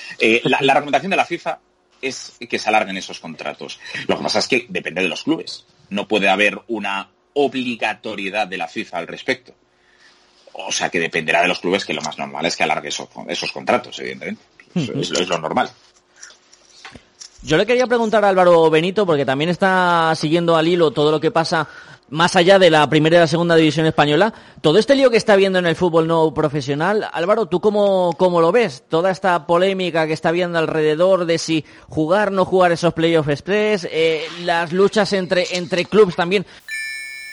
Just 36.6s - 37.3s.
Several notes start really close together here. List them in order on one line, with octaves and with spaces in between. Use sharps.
A6 D7 C#7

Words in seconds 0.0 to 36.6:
Eh, la, recomendación de la FIFA es que se alarguen esos contratos. Lo que pasa es que depende de los clubes. No puede haber una obligatoriedad de la FIFA al respecto. O sea que dependerá de los clubes que lo más normal es que alargue esos, esos contratos, evidentemente. es, es lo normal. Yo le quería preguntar a Álvaro Benito, porque también está siguiendo al hilo todo lo que pasa más allá de la primera y la segunda división española, todo este lío que está habiendo en el fútbol no profesional, Álvaro, ¿tú cómo, cómo lo ves? Toda esta polémica que está habiendo alrededor de si jugar no jugar esos playoffs express, eh, las luchas entre, entre clubes también